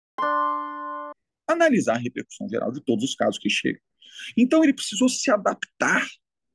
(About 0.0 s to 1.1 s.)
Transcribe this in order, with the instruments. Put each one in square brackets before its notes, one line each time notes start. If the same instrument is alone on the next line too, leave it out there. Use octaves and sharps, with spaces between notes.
[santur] D4 C6